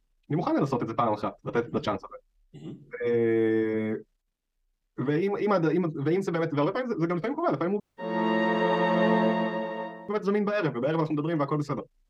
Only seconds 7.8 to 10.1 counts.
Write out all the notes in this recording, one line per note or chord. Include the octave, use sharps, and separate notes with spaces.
F3 A3 E4 C#5 A#5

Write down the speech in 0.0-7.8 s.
אני מוכן לנסות את זה פעם אחת, לתת את הצ'אנס הזה. אה, ואם, אם, אם, ואם זה באמת, והרבה פעמים זה, זה גם לפעמים קורה, לפעמים הוא